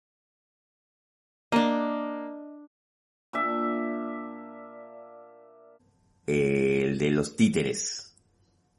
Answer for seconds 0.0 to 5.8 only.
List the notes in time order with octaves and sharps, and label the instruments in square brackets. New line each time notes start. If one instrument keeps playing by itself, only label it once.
[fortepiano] A#3 [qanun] D4 D#5
[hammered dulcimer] A#2 D4 E5